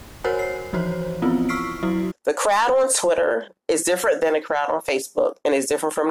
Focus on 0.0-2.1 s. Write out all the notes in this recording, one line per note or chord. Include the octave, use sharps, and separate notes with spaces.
F#4 A#4 C5 C#5 F#5 G#5
C7
E3 F3 F#4 C5 C#5
B3 C4 E4 F4
C#6 E6 F6 B6 C7 D7
F#3 E4 F#4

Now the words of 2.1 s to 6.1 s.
The crowd on Twitter is different than the crowd on Facebook and is different from